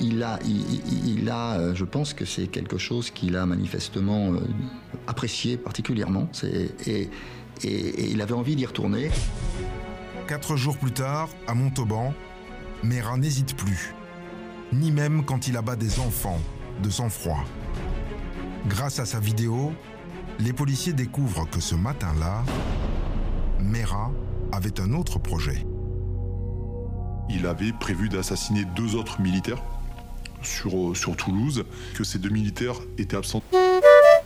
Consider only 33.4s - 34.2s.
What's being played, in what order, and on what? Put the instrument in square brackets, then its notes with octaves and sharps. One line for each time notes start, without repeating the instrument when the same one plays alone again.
[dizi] F#4
[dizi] B4 [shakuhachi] D5
[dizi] E5